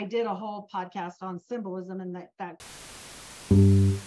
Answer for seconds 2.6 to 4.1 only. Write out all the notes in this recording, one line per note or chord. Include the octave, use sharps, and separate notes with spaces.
G2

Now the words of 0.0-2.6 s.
did a whole podcast on symbolism and that that